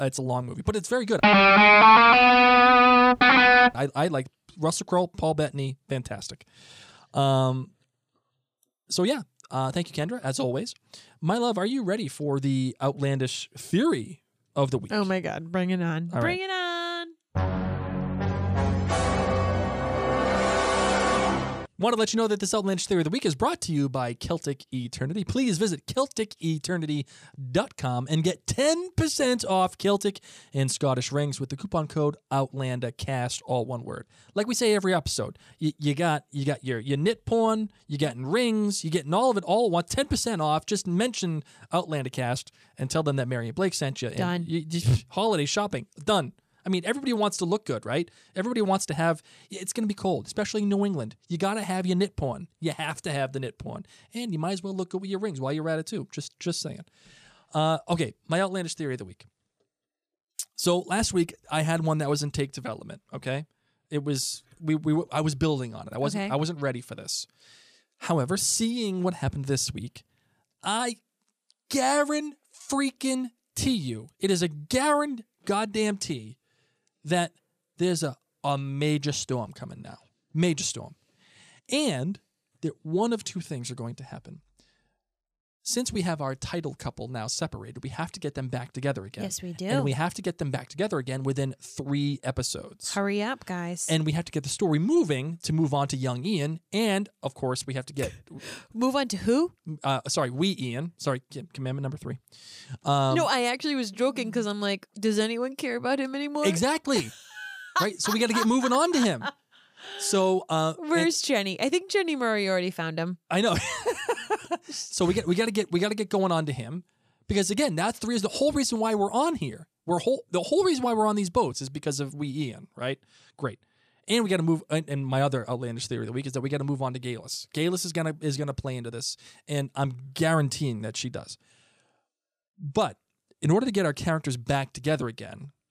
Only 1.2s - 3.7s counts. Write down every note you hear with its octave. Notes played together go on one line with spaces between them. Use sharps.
G#3
G3
G#3
A3
A#3
B3
B3
C4
B3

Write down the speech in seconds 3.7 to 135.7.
I, I like Russell Crowe, Paul Bettany, fantastic. Um, so yeah, uh, thank you, Kendra, as always. My love, are you ready for the outlandish theory of the week? oh my God. Bring it on. All Bring right. it on. Want to let you know that this outlandish theory of the week is brought to you by Celtic Eternity. Please visit CelticEternity.com and get 10% off Celtic and Scottish rings with the coupon code OutlanderCast, all one word. Like we say every episode, you, you got you got your, your knit porn, you getting rings, you getting all of it all want 10% off. Just mention OutlanderCast and tell them that Marion Blake sent you. And Done. you- you- holiday shopping, done. I mean, everybody wants to look good, right? Everybody wants to have. It's going to be cold, especially in New England. You got to have your knit porn. You have to have the knit porn, and you might as well look good with your rings while you're at it too. Just, just saying. Uh, okay, my outlandish theory of the week. So last week I had one that was in take development. Okay, it was we we I was building on it. I wasn't Okay. I wasn't ready for this. However, seeing what happened this week, I guarantee freaking you, it is a guarantee goddamn tea that there's a, a major storm coming now. Major storm. And that one of two things are going to happen. Since we have our title couple now separated, we have to get them back together again. Yes, we do. And we have to get them back together again within three episodes. Hurry up, guys. And we have to get the story moving to move on to young Ian. And of course, we have to get, Move on to who? uh, sorry, we Ian. Sorry, commandment number three. Um, no, I actually was joking because I'm like, does anyone care about him anymore? Exactly. right. So we got to get moving on to him. So uh, and- Where's Jenny? I think Jenny Murray already found him. I know. so we get we got to get we got to get going on to him because again, that's the reason. The whole reason why we're on here. We're whole. The whole reason why we're on these boats is because of we Ian. Right. Great. And we got to move. And and my other outlandish theory of the week is that we got to move on to Geillis. Geillis is gonna is gonna play into this, and I'm guaranteeing that she does. But in order to get our characters back together again,